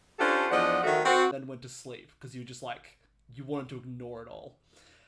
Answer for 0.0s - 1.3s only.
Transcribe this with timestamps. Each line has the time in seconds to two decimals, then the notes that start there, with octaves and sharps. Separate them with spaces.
0.19 C#4 D4 F4 G4 A4 C5
0.51 E2 F3 D4 D#5 F#5
0.84 D#3 A3 F#4
1.04 C4 F#4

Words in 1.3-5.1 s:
then went to sleep because you just like you wanted to ignore it all.